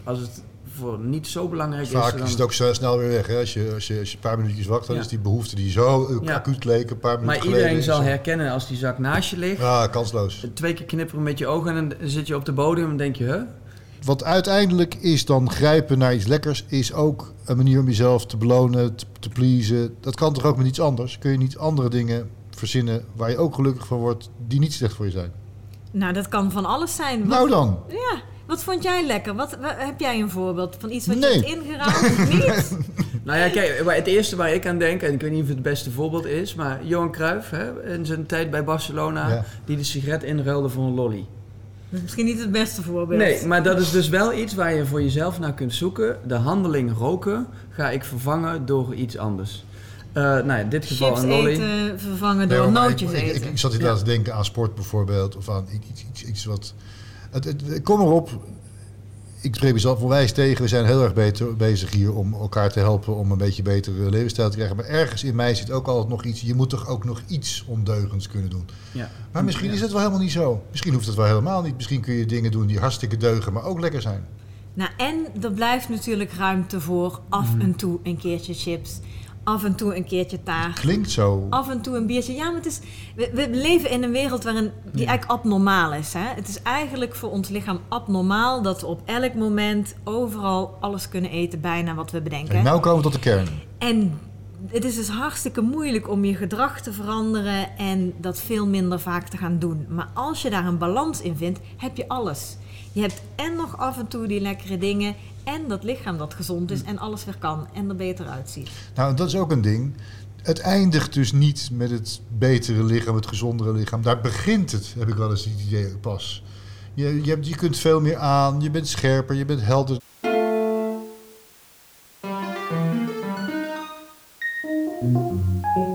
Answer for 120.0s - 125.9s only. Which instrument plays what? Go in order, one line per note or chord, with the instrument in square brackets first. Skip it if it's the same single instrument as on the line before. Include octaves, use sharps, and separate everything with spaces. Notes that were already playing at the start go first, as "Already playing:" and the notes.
[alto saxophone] A3 [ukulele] F4
[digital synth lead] G3
F4
G4
E3
A#3
A4
G3
F#6
D#4
D#4
D#6
[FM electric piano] A#6
D#4
F4
B2
F4
F#2
G#5
F#3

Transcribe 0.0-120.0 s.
Als het voor niet zo belangrijk is, Vaak is het ook zo snel weer weg. Hè? Als, je, als, je, als je een paar minuutjes wacht, dan Ja. is die behoefte die zo eh, Ja. acuut leek, een paar minuten Maar iedereen is zal zo- herkennen als die zak naast je ligt. Ja, kansloos. Twee keer knipperen met je ogen en dan zit je op de bodem en denk je, huh? Wat uiteindelijk is dan grijpen naar iets lekkers, is ook een manier om jezelf te belonen, te, te pleasen. Dat kan toch ook met iets anders? Kun je niet andere dingen verzinnen waar je ook gelukkig van wordt, die niet slecht voor je zijn? Nou, dat kan van alles zijn. Wat, Nou dan. Ja, wat vond jij lekker? Wat, wa- heb jij een voorbeeld van iets wat Nee. je hebt ingeruimd? niet? Nou ja, kijk, het eerste waar ik aan denk, en ik weet niet of het het beste voorbeeld is, maar Johan Cruijff, hè, in zijn tijd bij Barcelona, Ja. die de sigaret inruilde voor een lolly. Dat is misschien niet het beste voorbeeld. Nee, maar dat is dus wel iets waar je voor jezelf naar kunt zoeken. De handeling roken ga ik vervangen door iets anders. Eh, nou ja, in dit geval Chips een lolly. eten vervangen Nee, door nootjes ik, ik, eten. ik, ik zat inderdaad te denken aan sport bijvoorbeeld, of aan iets, iets, iets wat... Het, het, kom erop, ik spreek mezelf onwijs tegen. We zijn heel erg beter, bezig hier om elkaar te helpen om een beetje betere levensstijl te krijgen. Maar ergens in mij zit ook altijd nog iets. Je moet toch ook nog iets ondeugends kunnen doen. Ja. Maar misschien Ja. is het wel helemaal niet zo. Misschien hoeft het wel helemaal niet. Misschien kun je dingen doen die hartstikke deugen, maar ook lekker zijn. Nou, en er blijft natuurlijk ruimte voor af Mhm. en toe een keertje chips. Af en toe een keertje taart. Klinkt zo. Af en toe een biertje. Ja, maar het is, we, we leven in een wereld waarin die eigenlijk abnormaal is. Hè? Het is eigenlijk voor ons lichaam abnormaal dat we op elk moment overal alles kunnen eten, bijna wat we bedenken. En nou komen we tot de kern. En het is dus hartstikke moeilijk om je gedrag te veranderen en dat veel minder vaak te gaan doen. Maar als je daar een balans in vindt, heb je alles. Je hebt en nog af en toe die lekkere dingen en dat lichaam dat gezond is en alles weer kan en er beter uitziet. Nou, dat is ook een ding. Het eindigt dus niet met het betere lichaam, het gezondere lichaam. Daar begint het, heb ik wel eens het idee pas. Je, je, hebt, je kunt veel meer aan, je bent scherper, je bent helder.